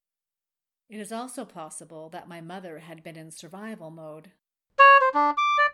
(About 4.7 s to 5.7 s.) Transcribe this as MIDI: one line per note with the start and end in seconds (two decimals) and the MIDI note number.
4.79 4.98 73
5.01 5.09 72
5.14 5.31 62
5.37 5.57 86
5.58 5.66 74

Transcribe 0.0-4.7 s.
It is also possible that my mother had been in survival mode,